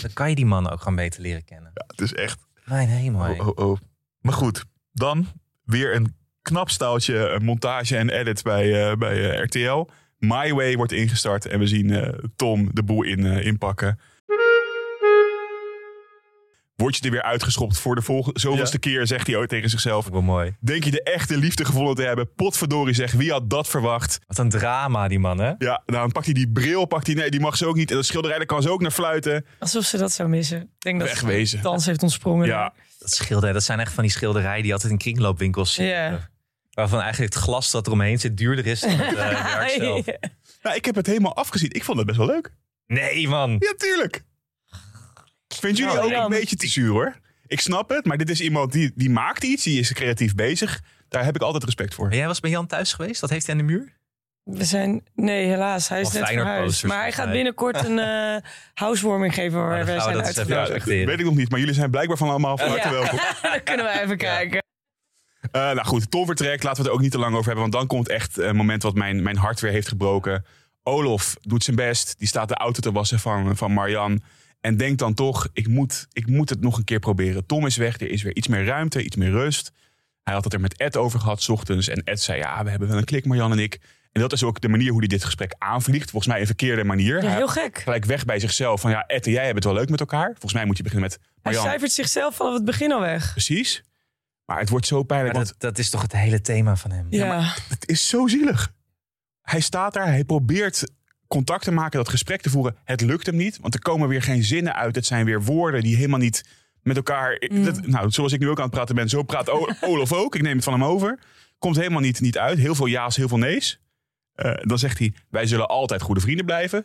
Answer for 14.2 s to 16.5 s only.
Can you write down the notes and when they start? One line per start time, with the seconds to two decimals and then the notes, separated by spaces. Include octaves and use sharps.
14.29 G#4
14.38 A#4
15.02 G#4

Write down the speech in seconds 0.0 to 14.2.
dan kan je die man ook gewoon beter leren kennen. Het is echt. Mijn hemel. Oh, oh, oh. Maar goed, dan weer een knap staaltje montage en edit bij, eh, bij eh, RTL. My Way wordt ingestart en we zien eh, Tom de boel in, eh, inpakken.